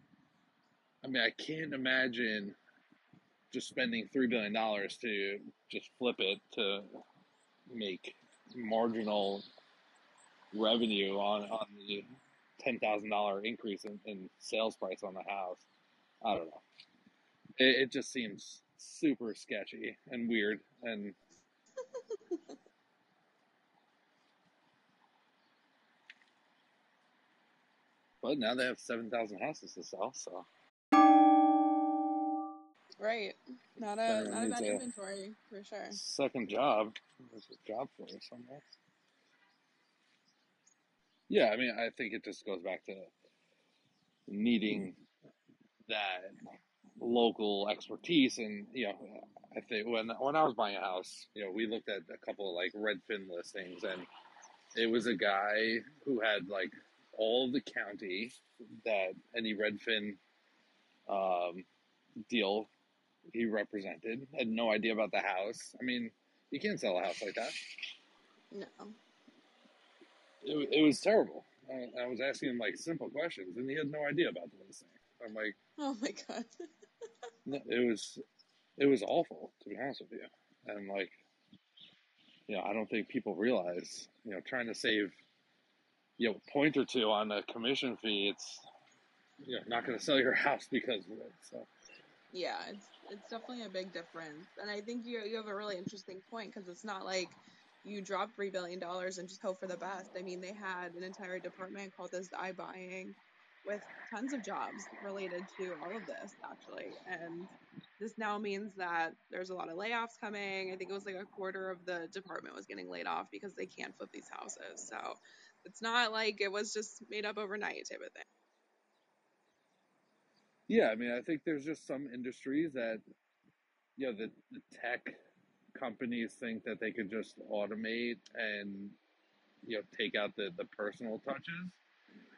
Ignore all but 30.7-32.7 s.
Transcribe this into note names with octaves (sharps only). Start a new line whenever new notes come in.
D4 D#4 G5 D6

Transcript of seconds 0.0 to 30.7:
I mean, I can't imagine just spending three billion dollars to just flip it to make marginal revenue on on the ten thousand dollar increase in, in sales price on the house. I don't know. It, it just seems super sketchy and weird and but now they have seven thousand houses to sell, so